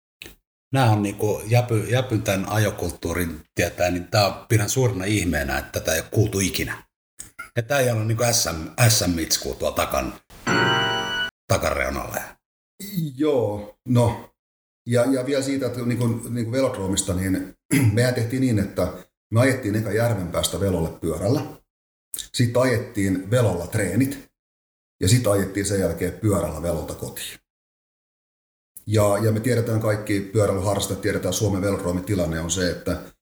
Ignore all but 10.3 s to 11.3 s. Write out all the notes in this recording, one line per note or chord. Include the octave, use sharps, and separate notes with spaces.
A#2 C#3 F#3 E4 G4 A#4 F#6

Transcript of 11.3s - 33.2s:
takareunalla. Joo, no. Ja, ja vielä siitä, että niin kuin, niin kuin velodromista, niin mehän tehtiin niin, että me ajettiin eka järven päästä velolle pyörällä. Sitten ajettiin velolla treenit. Ja sitten ajettiin sen jälkeen pyörällä velolta kotiin. Ja, ja me tiedetään kaikki pyöräilyharrastajat, tiedetään Suomen velodroomin tilanne on se, että